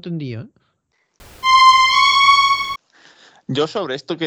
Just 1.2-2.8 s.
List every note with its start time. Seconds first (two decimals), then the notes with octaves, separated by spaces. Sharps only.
1.42 C6
1.89 C#6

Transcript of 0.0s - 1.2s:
entendido. ¿eh?